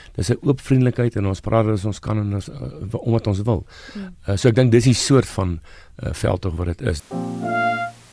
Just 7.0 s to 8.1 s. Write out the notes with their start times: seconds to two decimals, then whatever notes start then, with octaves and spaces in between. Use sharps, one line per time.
7.11 A#2 F3 C4 G4
7.42 A#2 A3 D4 F4 F5